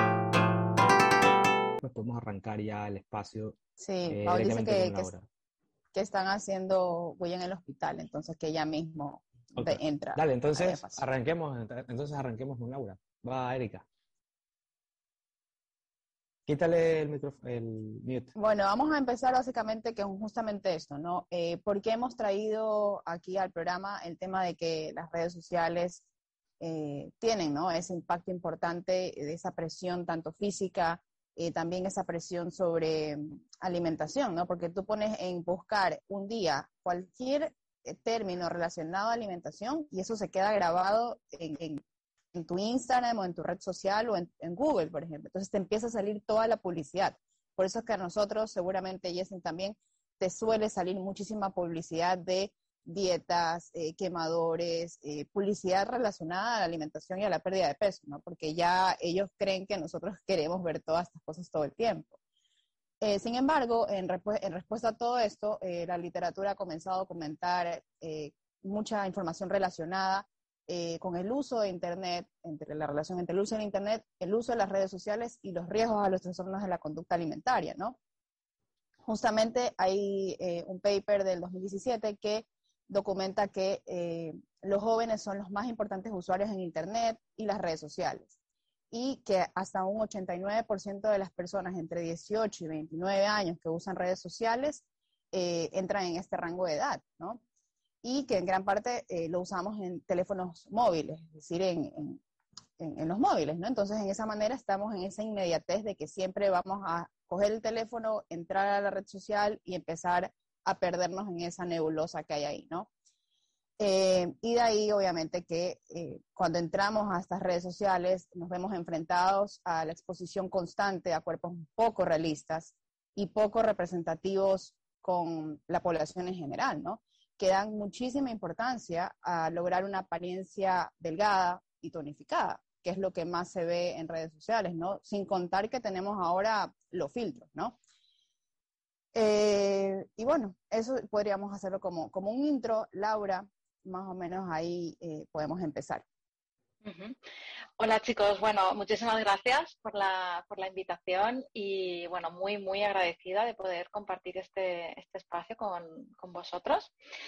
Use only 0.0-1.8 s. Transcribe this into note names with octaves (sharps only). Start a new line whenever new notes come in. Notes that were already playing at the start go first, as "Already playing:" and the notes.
Already playing: A2 F3 A3 G4
A2 F3 A3
B2 G3 F4
G4
A4
G4
B2 G3 A4
A4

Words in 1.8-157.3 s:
pues podemos arrancar ya el espacio. Sí, Paul dice que, que están haciendo huella en el hospital, entonces que ella mismo entra. Dale, entonces arranquemos, entonces arranquemos con Laura. Va, Erika. Quítale el, micrófono, el mute. Bueno, vamos a empezar básicamente con justamente esto, ¿no? Eh, ¿Por qué hemos traído aquí al programa el tema de que las redes sociales eh, tienen, ¿no? Ese impacto importante de esa presión tanto física eh, también esa presión sobre mm, alimentación, ¿no? Porque tú pones en buscar un día cualquier eh, término relacionado a alimentación y eso se queda grabado en, tu Instagram o en tu red social o en, Google, por ejemplo. Entonces te empieza a salir toda la publicidad. Por eso es que a nosotros, seguramente, Jessen, también te suele salir muchísima publicidad de dietas, eh, quemadores, eh, publicidad relacionada a la alimentación y a la pérdida de peso, ¿no? Porque ya ellos creen que nosotros queremos ver todas estas cosas todo el tiempo. Eh, sin embargo, en, respuesta a todo esto, la literatura ha comenzado a documentar mucha información relacionada con el uso de Internet, entre la relación entre el uso de Internet, el uso de las redes sociales y los riesgos a los trastornos de la conducta alimentaria, ¿no? Justamente hay un paper del 2017 que documenta que eh, los jóvenes son los más importantes usuarios en Internet y las redes sociales y que hasta un 89% de las personas entre 18 y 29 años que usan redes sociales eh, entran en este rango de edad, ¿no? Y que en gran parte eh, lo usamos en teléfonos móviles, es decir, en, en, los móviles, ¿no? Entonces, en esa manera estamos en esa inmediatez de que siempre vamos a coger el teléfono, entrar a la red social y empezar a perdernos en esa nebulosa que hay ahí, ¿no? Eh, y de ahí, obviamente, que eh, cuando entramos a estas redes sociales nos vemos enfrentados a la exposición constante a cuerpos poco realistas y poco representativos con la población en general, ¿no? Que dan muchísima importancia a lograr una apariencia delgada y tonificada, que es lo que más se ve en redes sociales, ¿no? Sin contar que tenemos ahora los filtros, ¿no? Eh, y bueno, eso podríamos hacerlo como, como un intro. Laura, más o menos ahí eh, podemos empezar. Hola chicos, bueno, muchísimas gracias por la, por la invitación y bueno, muy, muy agradecida de poder compartir este, este espacio con, con, vosotros.